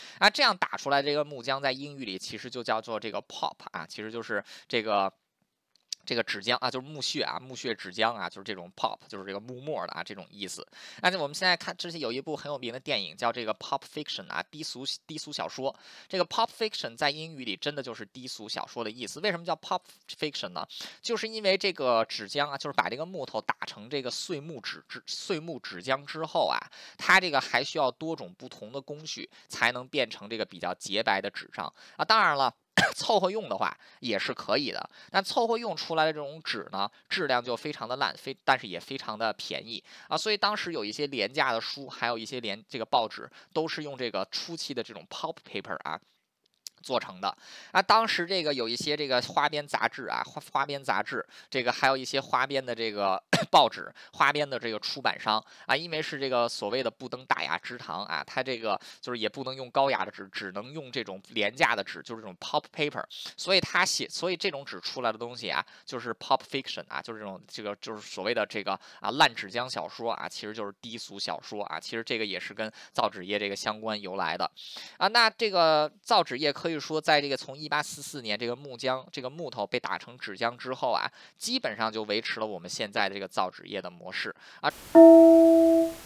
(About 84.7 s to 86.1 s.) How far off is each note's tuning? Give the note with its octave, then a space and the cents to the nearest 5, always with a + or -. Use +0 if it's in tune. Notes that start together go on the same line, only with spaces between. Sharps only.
E4 +0 E5 +0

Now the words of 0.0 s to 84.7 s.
那这样打出来这个木浆，在英语里其实就叫做这个 pop 啊，其实就是这个。这个纸浆啊，就是木屑啊，木屑纸浆啊，就是这种 pop，就是这个木沫的啊，这种意思。那我们现在看，之前有一部很有名的电影叫这个 pop fiction 啊，低俗低俗小说。这个 pop fiction 在英语里真的就是低俗小说的意思。为什么叫 pop fiction 呢？就是因为这个纸浆啊，就是把这个木头打成这个碎木纸纸碎木纸浆之后啊，它这个还需要多种不同的工序才能变成这个比较洁白的纸张啊。当然了。凑合用的话也是可以的，但凑合用出来的这种纸呢，质量就非常的烂，非但是也非常的便宜啊，所以当时有一些廉价的书，还有一些连这个报纸，都是用这个初期的这种 pulp paper 啊。做成的。啊，当时这个有一些这个花边杂志啊，花花边杂志，这个还有一些花边的这个 报纸，花边的这个出版商。啊，因为是这个所谓的不登大雅之堂啊，它这个就是也不能用高雅的纸，只能用这种廉价的纸，就是这种 pop paper，所以他写，所以这种纸出来的东西啊，就是 pop fiction 啊，就是这种这个就是所谓的这个啊烂纸浆小说啊，其实就是低俗小说啊，其实这个也是跟造纸业这个相关由来的。啊，那这个造纸业可以。所以说，在这个从一八四四年这个木浆这个木头被打成纸浆之后啊，基本上就维持了我们现在的这个造纸业的模式啊。